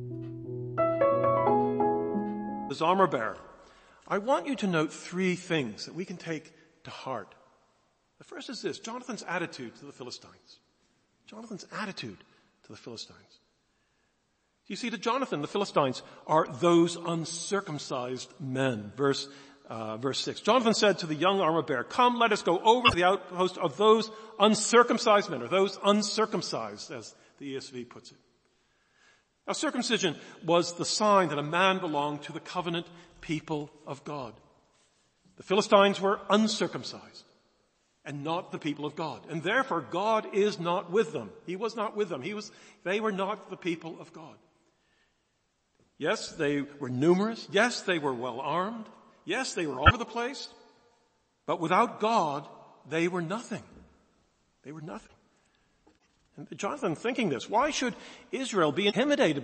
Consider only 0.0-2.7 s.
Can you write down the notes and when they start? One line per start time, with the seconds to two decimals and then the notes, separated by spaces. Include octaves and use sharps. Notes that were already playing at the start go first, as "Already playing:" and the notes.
Already playing: B2
0.10 E4
0.44 B2
0.78 E4 E5 E6
1.01 C#5 C#6
1.12 B2
1.24 C#5 C#6
1.37 B5
1.46 B3 G#4 G#5
1.80 E4 G#4 G#5
2.14 G#3
2.48 C#4